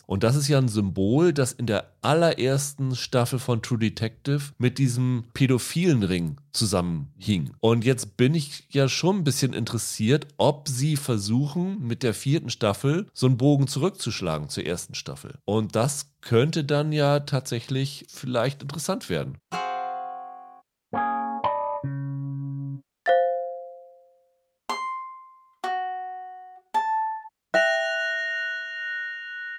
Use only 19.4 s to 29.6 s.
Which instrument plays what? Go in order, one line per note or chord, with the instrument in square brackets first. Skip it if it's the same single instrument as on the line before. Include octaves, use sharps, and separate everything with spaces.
[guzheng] C4 F#4 G#4 C5 F5 F#5
[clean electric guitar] A#3 C#4 G#4
D5 D#5 A5 B5
C#3
[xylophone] C5 F5 A6
[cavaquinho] C6
F#4
A5
[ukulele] E5 G5 [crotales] F#6 A#6 F7